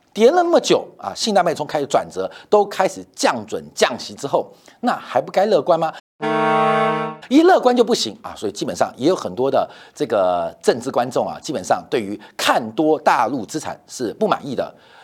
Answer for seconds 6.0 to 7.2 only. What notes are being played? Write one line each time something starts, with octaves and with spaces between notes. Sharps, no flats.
D#3 A3